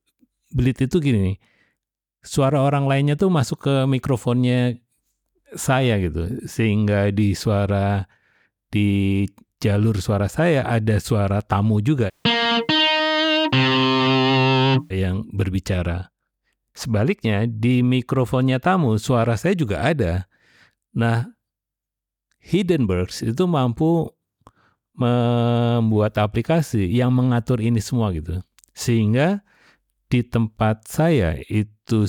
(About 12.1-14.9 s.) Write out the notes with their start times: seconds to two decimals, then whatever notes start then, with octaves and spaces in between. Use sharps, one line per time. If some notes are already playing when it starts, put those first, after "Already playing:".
12.26 A#3
12.69 D#4
13.53 C3